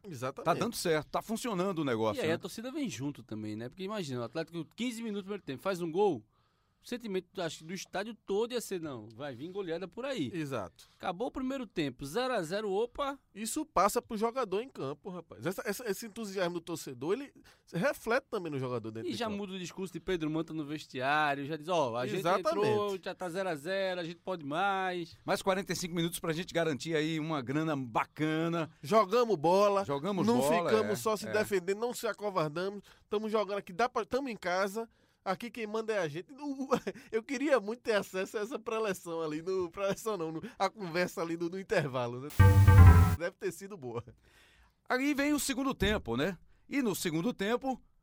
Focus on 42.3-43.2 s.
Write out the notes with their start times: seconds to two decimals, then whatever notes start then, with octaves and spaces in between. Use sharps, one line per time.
42.40 G2
42.68 G2
42.78 F2
42.87 E2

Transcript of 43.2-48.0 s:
Deve ter sido boa. Aí vem o segundo tempo, né? E no segundo tempo